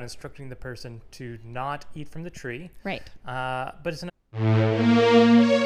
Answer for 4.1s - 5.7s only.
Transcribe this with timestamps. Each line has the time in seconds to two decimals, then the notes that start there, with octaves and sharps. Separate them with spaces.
4.31 A2
4.69 A#3
5.34 C#5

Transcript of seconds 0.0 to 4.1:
instructing the person to not eat from the tree. Right. Uh, but it's an